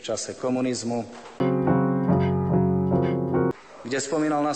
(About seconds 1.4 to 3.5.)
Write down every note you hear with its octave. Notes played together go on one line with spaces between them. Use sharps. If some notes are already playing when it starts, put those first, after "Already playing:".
Already playing: C#3 F#3 C4 F#4
C#3 F#3 C4 F#4
F#2 C#3 F#3
F#2 C#3 F#3
C#3 F3 C4 F#4 A#4
C#3 F3 C4 F#4 A#4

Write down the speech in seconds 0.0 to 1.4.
v čase komunizmu,